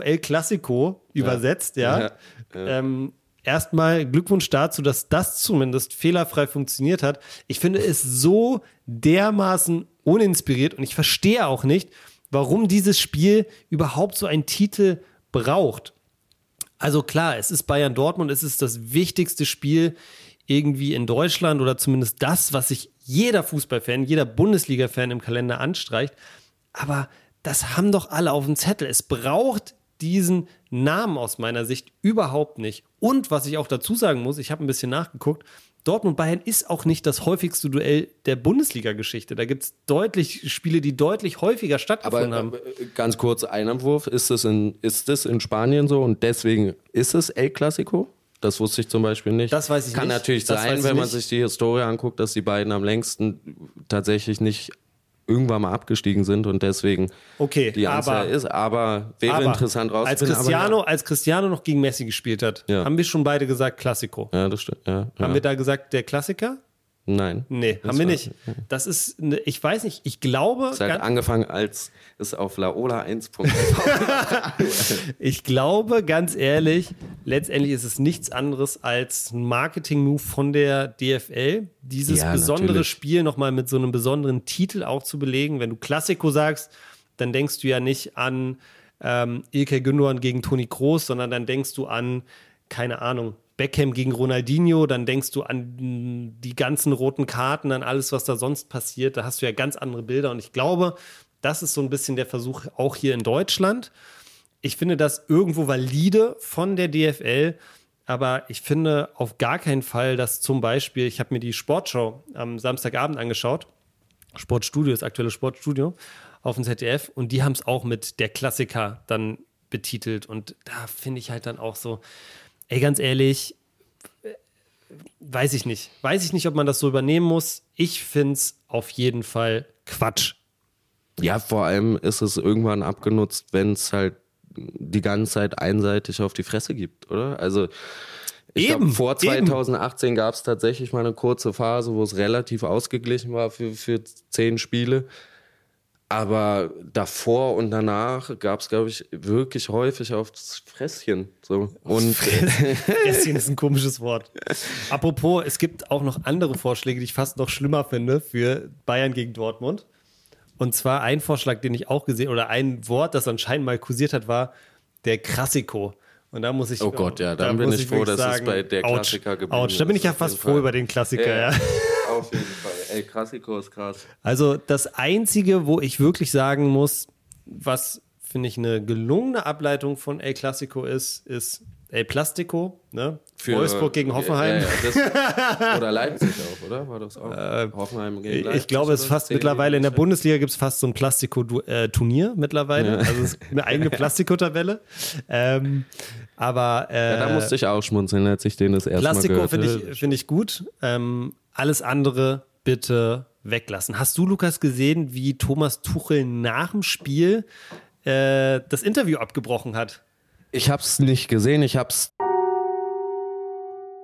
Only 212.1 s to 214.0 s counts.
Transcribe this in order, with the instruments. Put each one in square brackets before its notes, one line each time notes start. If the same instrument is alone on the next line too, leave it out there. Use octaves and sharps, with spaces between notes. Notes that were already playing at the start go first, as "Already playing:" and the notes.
[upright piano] F#4 A#5 [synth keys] G4 F#5